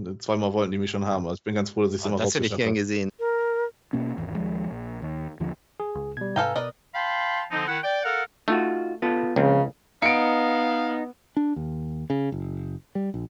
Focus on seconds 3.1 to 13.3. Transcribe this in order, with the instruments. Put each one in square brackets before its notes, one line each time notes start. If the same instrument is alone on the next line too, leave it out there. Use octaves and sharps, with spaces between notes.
[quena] A#4
[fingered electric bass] B2 A#3 C#4
G#1 E2
D#2 F3 G#3
A#1
D#2
D#2 D3 F3
[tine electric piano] G#4
[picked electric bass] C#2
[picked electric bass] B2 [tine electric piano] G3 G#6
[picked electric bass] G#2 C3 [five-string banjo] A4 F5 G5 [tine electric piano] B4 G#5 A#5
[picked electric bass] B2 [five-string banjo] A#4 B4 D#5 [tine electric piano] D5
[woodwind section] F5 G5 A5 B5 C6
D3 F3 C4 D#4
D#3 E4 F#5
D5 G5
A4 A#4 F5 F#5
[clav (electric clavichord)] A3 [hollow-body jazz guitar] D#4 F4 F#4
[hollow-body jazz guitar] B3 F4 A4
[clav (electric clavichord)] C#2 [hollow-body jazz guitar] A#2 F3 C4 [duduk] C#3
[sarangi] B3 [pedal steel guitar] D#4 [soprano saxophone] F5 [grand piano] C#7 D7
[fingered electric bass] D4
D#2
C#3
F#1
G3
A#1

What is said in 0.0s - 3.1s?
zweimal wollten die mich schon haben. Also ich bin ganz froh, dass ich es oh, immer Das hätte ich gern gesehen,